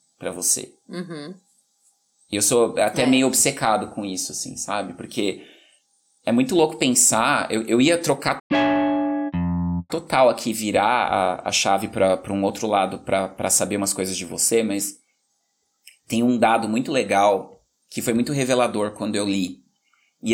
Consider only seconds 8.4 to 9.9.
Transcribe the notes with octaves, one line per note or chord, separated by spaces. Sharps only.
D4 C#5 E5 G#5
F2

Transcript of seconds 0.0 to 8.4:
pra você. Uhum. E eu sou até É. meio obcecado com isso, assim, sabe? Porque é muito louco pensar. Eu, eu ia trocar